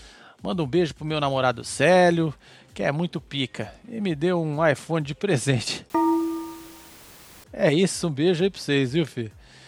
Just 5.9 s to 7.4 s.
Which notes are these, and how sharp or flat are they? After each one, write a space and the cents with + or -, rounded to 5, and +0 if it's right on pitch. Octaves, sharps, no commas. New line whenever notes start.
E4 +0 A#5 +0 D6 +40